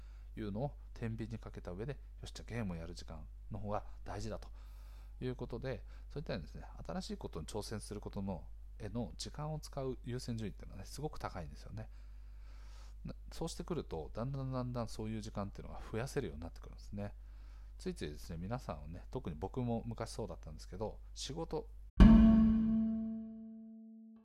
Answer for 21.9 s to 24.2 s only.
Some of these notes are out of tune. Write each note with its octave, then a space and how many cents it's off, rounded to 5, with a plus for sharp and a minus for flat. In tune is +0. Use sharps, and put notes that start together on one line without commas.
A3 +20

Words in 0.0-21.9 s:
というのを天秤にかけた上でよしじゃあゲームをやる時間の方が大事だと。いうことでそういったようにですね新しいことに挑戦することのへの時間を使う優先順位っていうのはねすごく高いんですよね。そうしてくるとだんだんだんだんそういう時間っていうのが増やせるようになってくるんですね。ついついですね皆さんはね特に僕も昔そうだったんですけど仕事